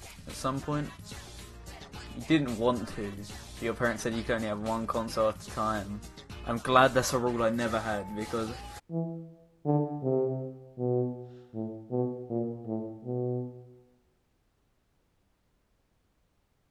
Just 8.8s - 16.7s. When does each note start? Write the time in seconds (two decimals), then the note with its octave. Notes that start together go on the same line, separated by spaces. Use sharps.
8.90 E3
9.66 D3
10.03 C3
10.78 B2
11.54 A2
11.91 B2
12.30 A#2
12.66 A2
13.05 B2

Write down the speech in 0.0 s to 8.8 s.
at some point you didn't want to. Your parents said you could only have one console at a time. I'm glad that's a rule I never had because